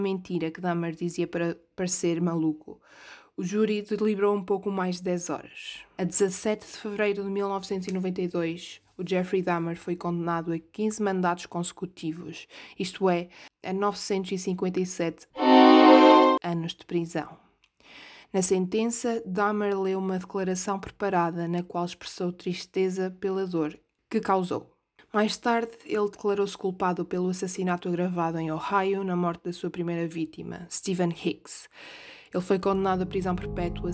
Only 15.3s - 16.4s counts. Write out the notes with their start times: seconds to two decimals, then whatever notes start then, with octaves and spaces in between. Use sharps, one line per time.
15.40 C4 D#4 F#4 A4
15.83 C5